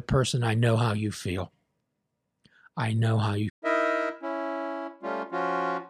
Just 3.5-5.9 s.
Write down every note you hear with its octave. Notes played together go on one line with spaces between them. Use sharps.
D#4 E4 A#4 D#5 E5
C#4 E4
G3 A3 C#4 F4
F3 C#4 F4 F#4